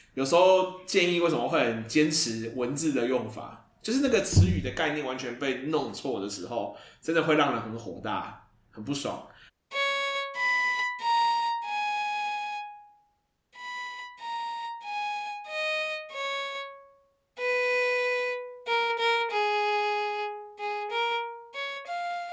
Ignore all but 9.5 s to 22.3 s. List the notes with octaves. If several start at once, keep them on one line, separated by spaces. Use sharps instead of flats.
C#5
B5
A#5
G#5
B5
A#5
G#5
D#5
C#5
B4
A#4
A#4
G#4
G#4
A#4
C#5
F5